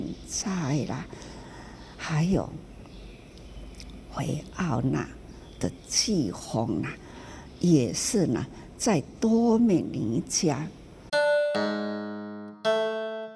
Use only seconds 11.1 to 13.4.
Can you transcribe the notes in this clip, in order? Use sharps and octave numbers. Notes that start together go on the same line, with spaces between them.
D4
G#2
A3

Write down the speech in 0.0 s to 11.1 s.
灾啦，还有回奥那的季风啊，也是呢，在多美尼加